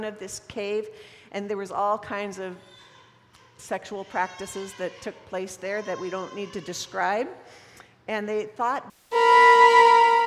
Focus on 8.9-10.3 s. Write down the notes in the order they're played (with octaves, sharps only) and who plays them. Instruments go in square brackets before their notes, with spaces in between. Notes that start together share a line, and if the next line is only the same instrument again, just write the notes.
[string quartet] A#4 B5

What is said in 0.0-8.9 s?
of this cave, and there was all kinds of sexual practices that took place there that we don't need to describe. And they thought